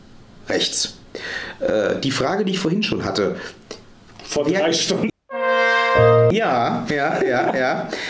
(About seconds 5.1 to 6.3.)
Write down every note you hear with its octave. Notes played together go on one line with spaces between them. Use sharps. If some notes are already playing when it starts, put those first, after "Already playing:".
A#3 C5
A#2 A#4 D#5